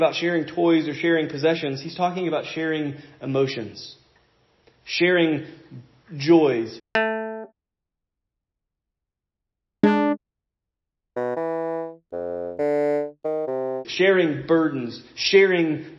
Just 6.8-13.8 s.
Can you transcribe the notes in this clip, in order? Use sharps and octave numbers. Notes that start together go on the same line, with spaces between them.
A3
G#3 D4
B2
E3
F2
D3
D#3
C3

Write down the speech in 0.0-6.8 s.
about sharing toys or sharing possessions. He's talking about sharing emotions, sharing joys,